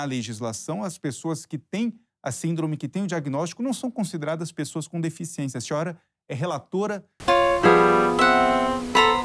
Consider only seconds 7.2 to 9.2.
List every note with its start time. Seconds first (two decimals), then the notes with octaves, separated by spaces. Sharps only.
7.28 F4 C#5
7.63 F3 G3 B3 G#4
8.19 C4 E5 F#5
8.95 B3 A4 C5 A#5 B5